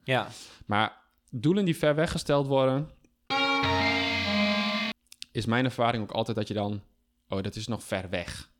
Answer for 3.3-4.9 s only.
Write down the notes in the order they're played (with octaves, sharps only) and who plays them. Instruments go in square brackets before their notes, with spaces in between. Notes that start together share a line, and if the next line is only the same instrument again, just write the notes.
[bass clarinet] C#4 [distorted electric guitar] A#4
[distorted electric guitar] C#2 A#5 [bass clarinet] F#2
[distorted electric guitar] A3 F5
[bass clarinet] G#3